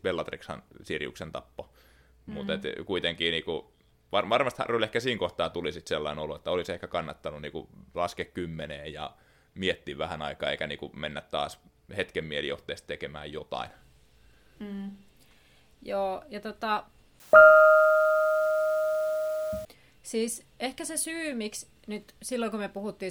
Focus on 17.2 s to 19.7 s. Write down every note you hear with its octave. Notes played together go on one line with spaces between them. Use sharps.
D#5 D#6 F6